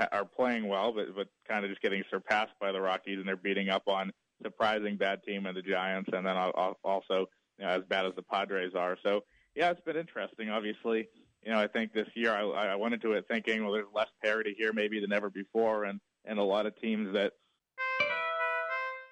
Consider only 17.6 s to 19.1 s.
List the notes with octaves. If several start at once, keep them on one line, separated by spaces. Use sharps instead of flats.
C5
D5
B4 E5
B4
C5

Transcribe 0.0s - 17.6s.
are playing well, but but kind of just getting surpassed by the Rockies, and they're beating up on surprising bad team and the Giants, and then al- al- also you know, as bad as the Padres are. So yeah, it's been interesting. Obviously, you know, I think this year I, I went into it thinking, well, there's less parity here maybe than ever before, and and a lot of teams that